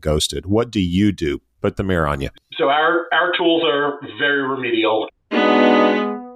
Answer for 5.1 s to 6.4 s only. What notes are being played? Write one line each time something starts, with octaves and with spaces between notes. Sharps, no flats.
G#3 B3 D4 D#4 F#4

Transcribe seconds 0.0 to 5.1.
ghosted? What do you do? Put the mirror on you. So our our tools are very remedial.